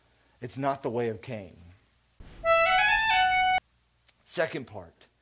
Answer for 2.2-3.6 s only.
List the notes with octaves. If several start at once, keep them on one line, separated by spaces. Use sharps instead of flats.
E5
F#5
G#5
A5
F#5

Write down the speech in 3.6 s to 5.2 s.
Second part,